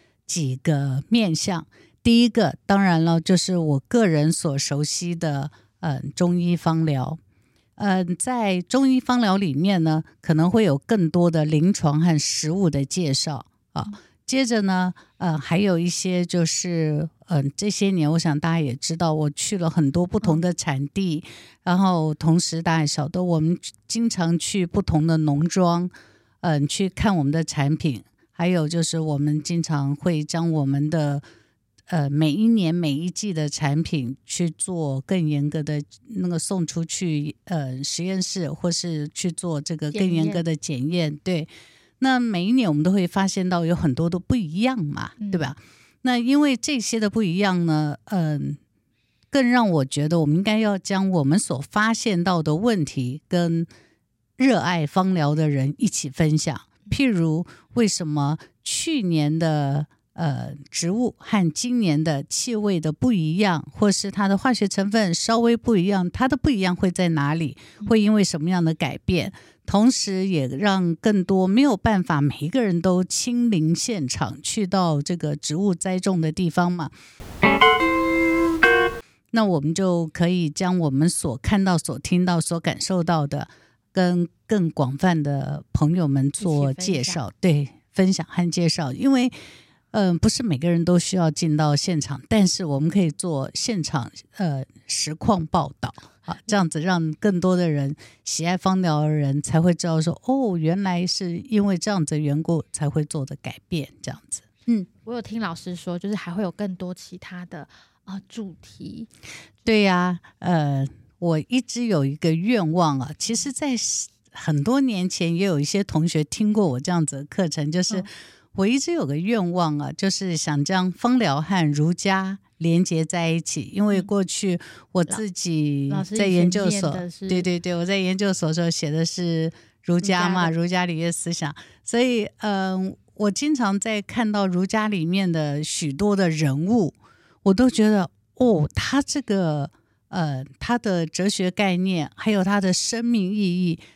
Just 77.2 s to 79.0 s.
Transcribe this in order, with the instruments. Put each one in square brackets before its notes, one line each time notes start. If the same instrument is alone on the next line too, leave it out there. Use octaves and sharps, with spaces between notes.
[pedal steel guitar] G3 A3 C#4
[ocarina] A4 [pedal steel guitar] F#5 C6
[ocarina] E4 [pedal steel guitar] C5
[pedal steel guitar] F4 F#4 G6 [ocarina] A#4